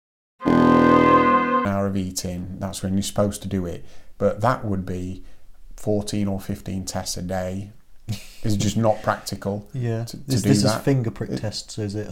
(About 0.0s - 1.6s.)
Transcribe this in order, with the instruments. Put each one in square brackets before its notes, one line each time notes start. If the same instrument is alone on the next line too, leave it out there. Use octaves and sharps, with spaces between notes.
[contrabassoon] E1 [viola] B3 C5